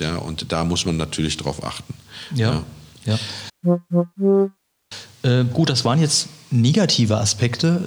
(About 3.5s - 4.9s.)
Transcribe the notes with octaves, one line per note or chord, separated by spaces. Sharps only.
F3
F3
G3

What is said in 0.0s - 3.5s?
Ja, und da muss man natürlich drauf achten. Ja, ja.